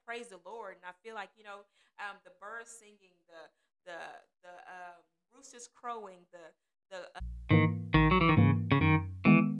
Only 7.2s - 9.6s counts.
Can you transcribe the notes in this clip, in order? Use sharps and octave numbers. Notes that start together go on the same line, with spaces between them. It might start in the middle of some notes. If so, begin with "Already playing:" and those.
Already playing: A#1
G#2 D#3 E3 A#3
A#1 D#3
F#3
E3
D#3
G#2 C#3 E3 A#3
C#3
F#2 D#3
D#3 E3 G#3 B3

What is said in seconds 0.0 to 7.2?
praise the Lord. And I feel like you know, the birds singing, the the the roosters crowing, the the